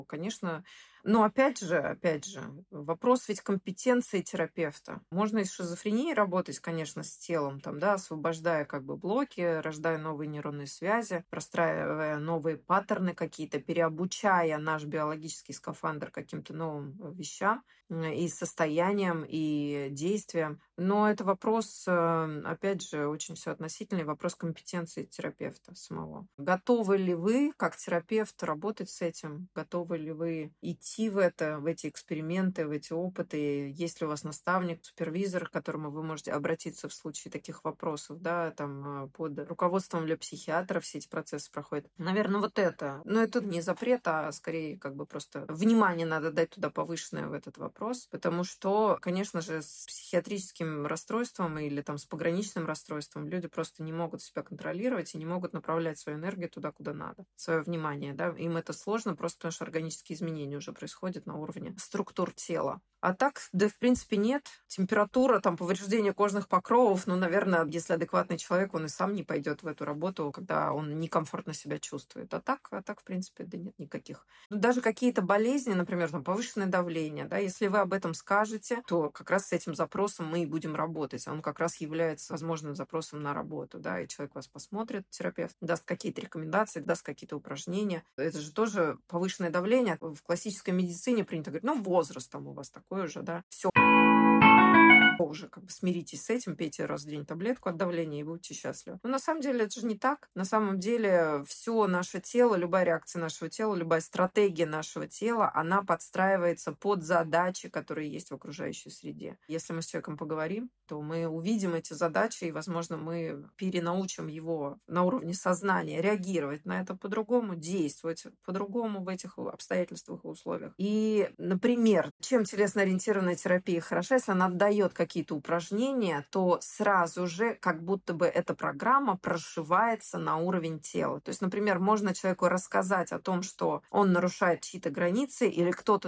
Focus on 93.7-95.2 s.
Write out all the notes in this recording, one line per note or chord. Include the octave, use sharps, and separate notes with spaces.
E3 A3 C#4 B4
E3 A3 C#4 A4
F#4
E4
F#5
F#5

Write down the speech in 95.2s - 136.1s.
уже как бы смиритесь с этим, пейте раз в день таблетку от давления и будьте счастливы. Но на самом деле это же не так. На самом деле все наше тело, любая реакция нашего тела, любая стратегия нашего тела, она подстраивается под задачи, которые есть в окружающей среде. Если мы с человеком поговорим, то мы увидим эти задачи, и, возможно, мы перенаучим его на уровне сознания реагировать на это по-другому, действовать по-другому в этих обстоятельствах и условиях. И, например, чем телесно-ориентированная терапия хороша, если она дает какие-то упражнения, то сразу же как будто бы эта программа прошивается на уровень тела. То есть, например, можно человеку рассказать о том, что он нарушает чьи-то границы или кто-то